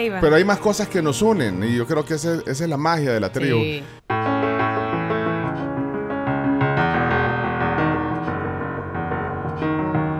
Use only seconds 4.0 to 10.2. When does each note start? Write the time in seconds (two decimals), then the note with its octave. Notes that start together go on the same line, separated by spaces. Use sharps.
4.10 A2
4.26 C#4
4.42 A3
4.59 A2
4.76 A3
4.93 E3
5.10 A3
5.26 E3
5.43 C#2
5.60 C#4
5.77 C#3
5.94 G#3
6.10 C#4
6.27 C#2
6.44 C#3
6.61 C#2
6.77 E2
6.94 E1
7.11 E1
7.27 E1
7.44 E1
7.60 E2
7.78 D#3
7.94 D#3
8.11 E2
8.27 F#1
8.45 F#1
8.60 F#1
8.78 F#1
8.95 E2
9.11 F#1
9.28 F#1
9.45 D#2
9.62 D#3
9.79 F#3
9.95 D#2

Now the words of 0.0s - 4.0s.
pero hay más cosas que nos unen y yo creo que ese- esa es la magia de la tribu, Sí.